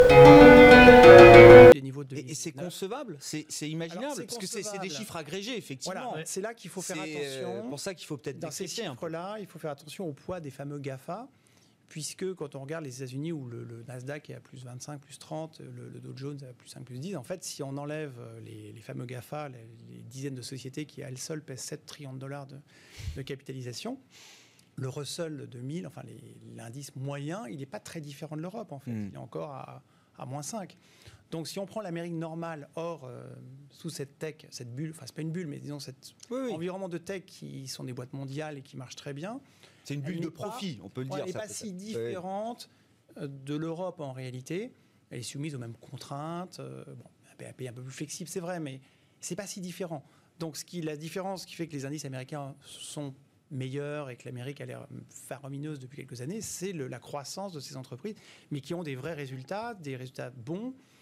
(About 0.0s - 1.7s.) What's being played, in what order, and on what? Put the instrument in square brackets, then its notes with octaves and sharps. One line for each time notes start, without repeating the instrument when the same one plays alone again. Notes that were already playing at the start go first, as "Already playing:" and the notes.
Already playing: [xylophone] B4
[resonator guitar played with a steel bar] C#3
D4
B3
D4
B3
[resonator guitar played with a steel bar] B3 [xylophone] B4
[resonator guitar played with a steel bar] A#2
[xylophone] C#5
[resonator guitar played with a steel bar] A#2
[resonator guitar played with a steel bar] A#2 [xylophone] B4
[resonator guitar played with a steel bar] B3